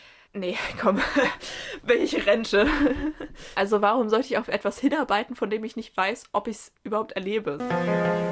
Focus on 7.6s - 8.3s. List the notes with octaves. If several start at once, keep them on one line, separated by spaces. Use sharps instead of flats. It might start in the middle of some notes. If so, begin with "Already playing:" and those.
Already playing: B3
F3
G#3
F3